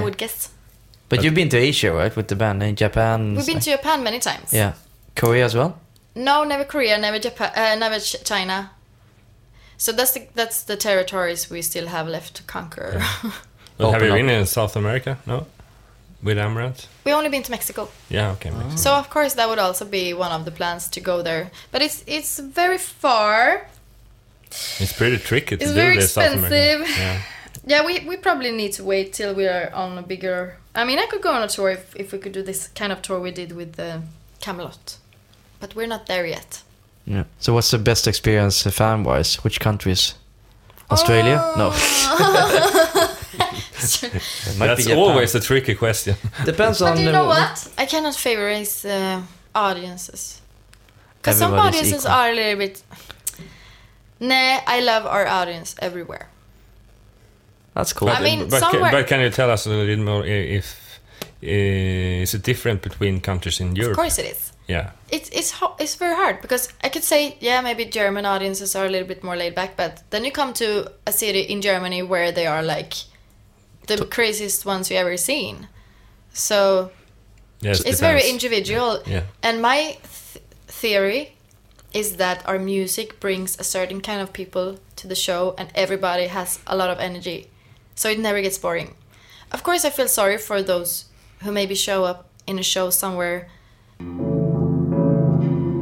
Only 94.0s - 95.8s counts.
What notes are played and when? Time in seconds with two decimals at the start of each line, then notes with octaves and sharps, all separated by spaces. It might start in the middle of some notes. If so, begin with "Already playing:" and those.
Already playing: F2
94.18 C#3 E3 A3
94.55 F2
94.92 C#3 E3 A3
95.28 F2
95.65 F3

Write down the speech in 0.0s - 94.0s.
I would guess. But you've been to Asia, right, with the band in Japan? We've been to Japan many times. Yeah, Korea as well. No, never Korea, never Japan, uh, never China. So that's the that's the territories we still have left to conquer. But have Open you up. been in South America? No, with Amaranthe. we only been to Mexico, Yeah. Okay. makes sense. so of course that would also be one of the plans to go there. But it's it's very far. It's pretty tricky to It's do very this South America. expensive. Yeah. Yeah, we, we probably need to wait till we are on a bigger. I mean, I could go on a tour if, if we could do this kind of tour we did with the Kamelot, but we're not there yet. Yeah. So what's the best experience uh, fan-wise? Which countries? Australia? No. It That's Japan. always a tricky question. Depends on. But you know what? I cannot favorize uh, audiences. Because some audiences equal. are a little bit. Nah, I love our audience everywhere. That's cool. I mean, but, somewhere- but can you tell us a little bit more i- if uh, is it different between countries in Europe? Of course it is. Yeah. It's it's ho- it's very hard because I could say yeah maybe German audiences are a little bit more laid back, but then you come to a city in Germany where they are like the craziest ones you ever seen. So Yes. it's very individual. Yeah. And my th- theory is that our music brings a certain kind of people to the show and everybody has a lot of energy. So it never gets boring. Of course I feel sorry for those who maybe show up in a show somewhere